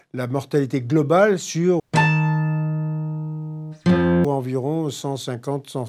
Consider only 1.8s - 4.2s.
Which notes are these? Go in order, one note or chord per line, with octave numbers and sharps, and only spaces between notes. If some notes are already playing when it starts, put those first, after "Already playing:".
D#3 E5 A5
F2 F3